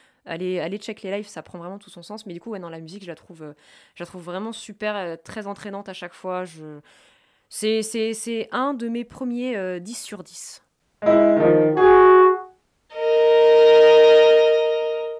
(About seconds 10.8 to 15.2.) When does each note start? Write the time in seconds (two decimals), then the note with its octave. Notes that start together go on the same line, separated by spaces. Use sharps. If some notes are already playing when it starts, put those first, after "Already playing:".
11.02 G#3 E4
11.36 D#3 F3
11.77 F#4 G#4
12.96 A#4 D#5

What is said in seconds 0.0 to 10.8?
allez, allez check les lives, ça prend vraiment tout son sens. Mais du coup, ouais, non, la musique, je la trouve, euh, vraiment super, euh, très entraînante à chaque fois. Je... C'est, un de mes premiers euh, 10 sur 10.